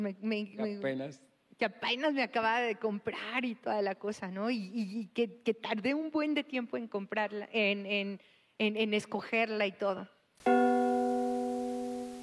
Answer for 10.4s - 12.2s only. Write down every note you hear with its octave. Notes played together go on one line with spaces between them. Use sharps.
B3 G4 B4 F#5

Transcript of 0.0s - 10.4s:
Me, me, apenas. Que apenas me acababa de comprar y toda la cosa, ¿no? Y, y, que, que, tardé un buen de tiempo en comprarla, en, en, en, en escogerla y todo.